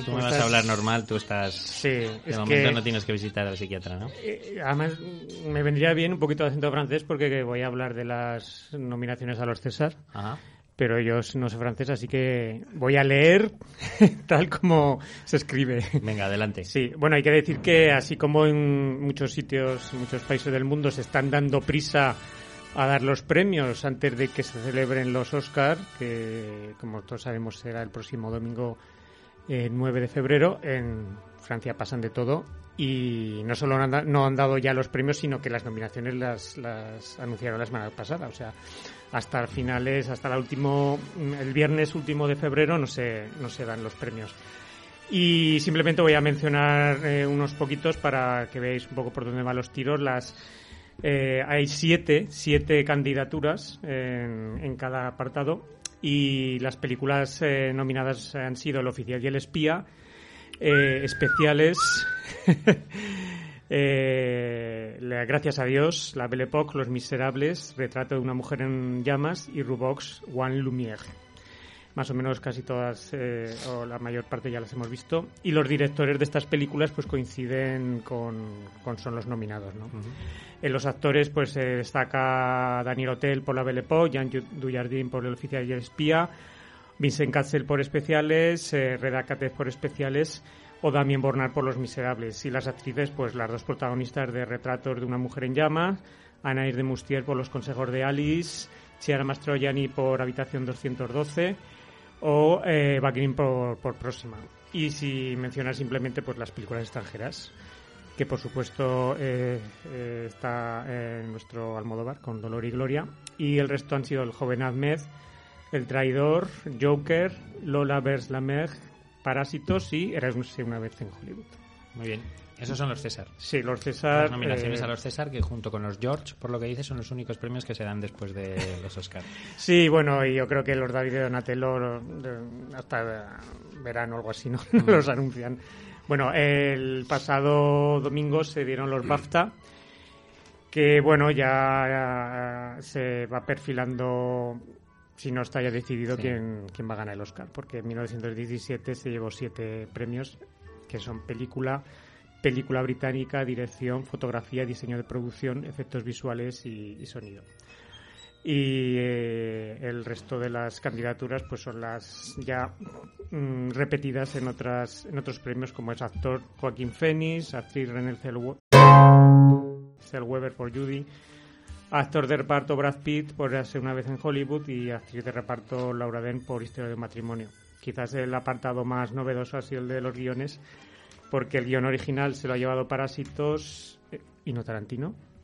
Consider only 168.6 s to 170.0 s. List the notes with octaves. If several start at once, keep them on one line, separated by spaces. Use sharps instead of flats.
C#3 C5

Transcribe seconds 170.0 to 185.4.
Zellweger por Judy, actor de reparto Brad Pitt por Hace una vez en Hollywood y actriz de reparto Laura Dern por Historia de matrimonio. Quizás el apartado más novedoso ha sido el de los guiones porque el guion original se lo ha llevado Parásitos eh, y no Tarantino.